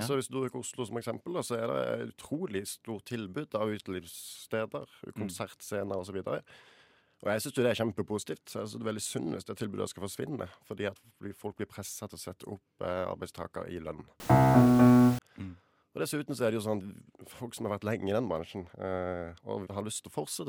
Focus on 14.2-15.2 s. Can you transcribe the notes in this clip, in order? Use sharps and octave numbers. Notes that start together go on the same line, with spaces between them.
C2
B2
B2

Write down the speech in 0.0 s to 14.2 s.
Altså, Hvis du bruker Oslo som eksempel, så er det utrolig stort tilbud av utelivssteder, konsertscener osv. Og, jeg syns det er kjempepositivt. Jeg synes det er veldig synd hvis det tilbudet skal forsvinne. Fordi at folk blir pressa til å sette opp eh, arbeidstakere i lønn.